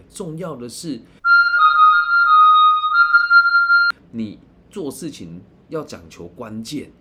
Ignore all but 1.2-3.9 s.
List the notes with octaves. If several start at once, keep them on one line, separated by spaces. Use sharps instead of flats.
F6
F6
D#6
F6
D#6
F6
F6
D#6
F6
F6
F6
F6
F6